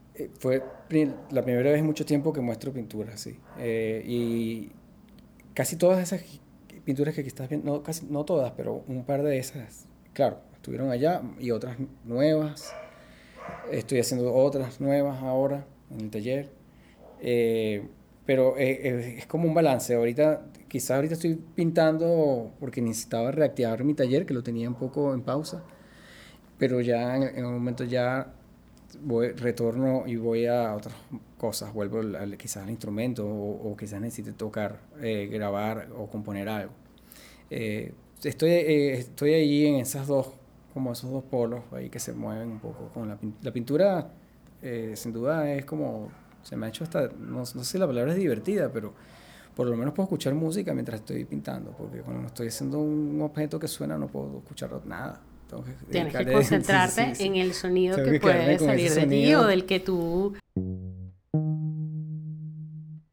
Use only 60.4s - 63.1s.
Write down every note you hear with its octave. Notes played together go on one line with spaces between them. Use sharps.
F#2
D#3